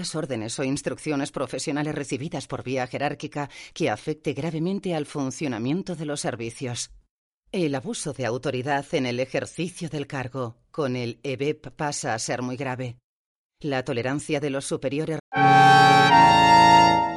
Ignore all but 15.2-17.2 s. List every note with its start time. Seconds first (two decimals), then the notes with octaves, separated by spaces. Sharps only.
15.35 A#1 C#3 C#4 A4 G5
16.10 A1 E2 F5 A5 A#5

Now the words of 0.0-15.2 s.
las órdenes o instrucciones profesionales recibidas por vía jerárquica que afecte gravemente al funcionamiento de los servicios. El abuso de autoridad en el ejercicio del cargo con el EBEP pasa a ser muy grave. La tolerancia de los superiores